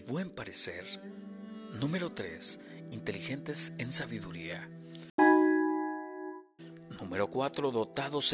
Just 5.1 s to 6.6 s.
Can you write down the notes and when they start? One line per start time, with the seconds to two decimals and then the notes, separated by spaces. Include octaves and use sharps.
5.18 D#4 F#4 G#5 B5